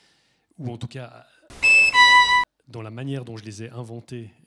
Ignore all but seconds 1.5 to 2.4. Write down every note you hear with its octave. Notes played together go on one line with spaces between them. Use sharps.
E7
B5